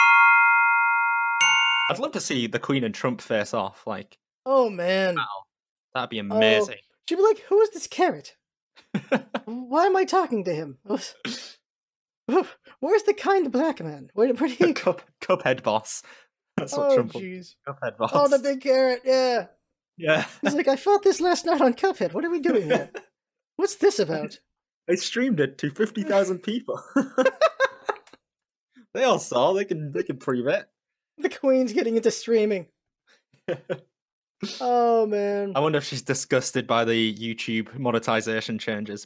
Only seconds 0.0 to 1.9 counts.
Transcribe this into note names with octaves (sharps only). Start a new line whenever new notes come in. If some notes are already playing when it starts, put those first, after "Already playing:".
Already playing: A#5 C#6 F6 C7 D#7
A5 C6 F#6 C#7 F7